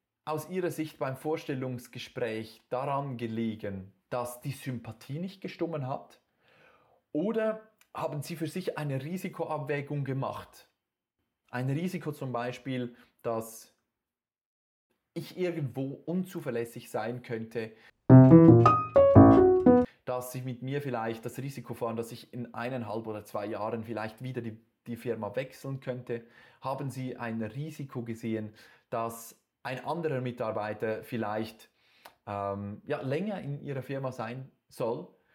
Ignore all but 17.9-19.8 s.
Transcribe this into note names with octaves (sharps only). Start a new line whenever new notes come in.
C3
E3
A#2
D#6
C#5
A1
F#4
B3